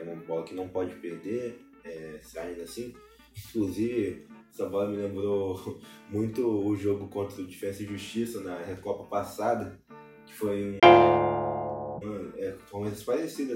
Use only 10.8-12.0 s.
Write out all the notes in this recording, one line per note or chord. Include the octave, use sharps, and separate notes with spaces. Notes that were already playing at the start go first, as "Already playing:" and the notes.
D2 G#2 F4 F5 G5